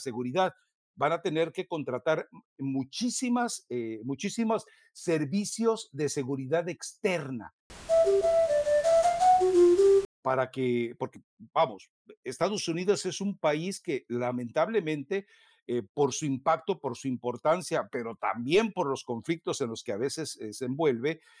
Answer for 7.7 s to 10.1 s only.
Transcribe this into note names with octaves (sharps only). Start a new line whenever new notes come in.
E5
G4
E5
D5
D5
E5
F5
F#5
F#4
F4
G4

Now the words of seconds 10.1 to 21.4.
para que, porque, vamos, Estados Unidos es un país que lamentablemente eh, por su impacto, por su importancia, pero también por los conflictos en los que a veces eh, se envuelve,